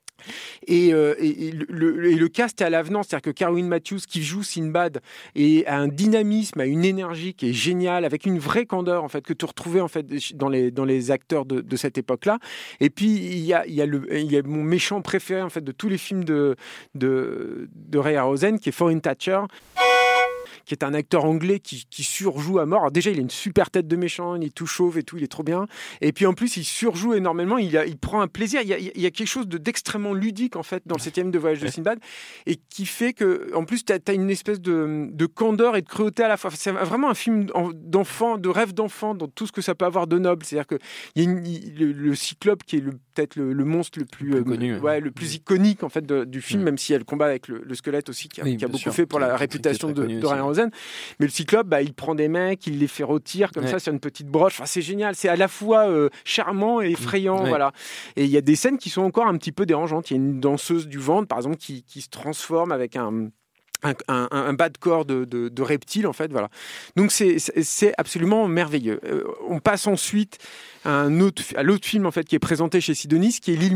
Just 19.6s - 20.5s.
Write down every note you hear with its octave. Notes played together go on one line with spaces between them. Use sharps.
B4 F#5 C#6